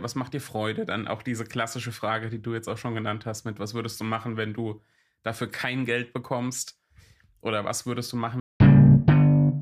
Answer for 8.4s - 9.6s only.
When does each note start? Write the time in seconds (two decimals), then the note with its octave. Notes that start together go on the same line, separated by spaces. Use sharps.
8.60 D1 C#3 G3 A#3
9.08 D3 B3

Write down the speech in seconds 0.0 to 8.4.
was macht dir Freude? Dann auch diese klassische Frage, die du jetzt auch schon genannt hast, mit was würdest du machen, wenn du dafür kein Geld bekommst? Oder was würdest du machen,